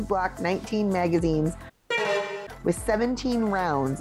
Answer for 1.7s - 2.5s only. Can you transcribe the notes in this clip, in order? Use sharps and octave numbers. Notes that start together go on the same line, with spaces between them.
A#4
G#3
G3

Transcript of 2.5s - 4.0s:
with 17 rounds